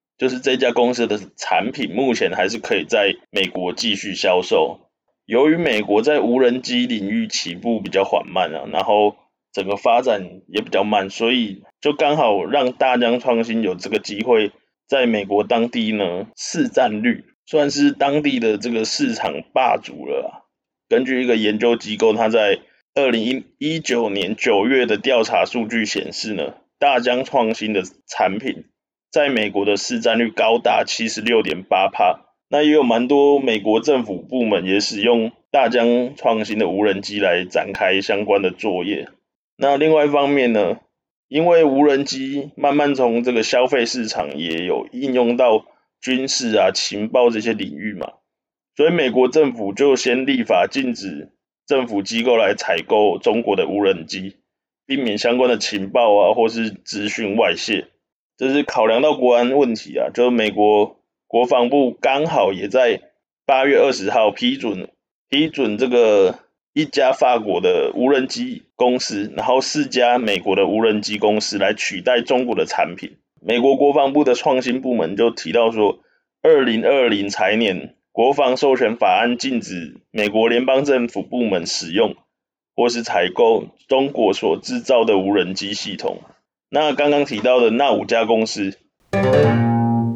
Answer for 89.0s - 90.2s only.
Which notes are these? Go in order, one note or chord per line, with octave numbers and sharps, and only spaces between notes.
G3
C3
D3
A#2